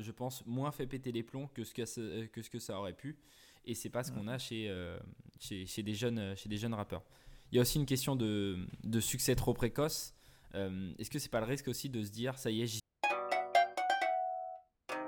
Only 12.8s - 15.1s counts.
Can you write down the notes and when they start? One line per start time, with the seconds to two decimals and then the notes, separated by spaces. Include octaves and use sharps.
13.04 G#5
13.10 B2 G3
13.31 E5 F#5
13.55 F5 G5
13.77 F#5
13.90 G5
14.01 E5 F#5
14.89 C3 D#3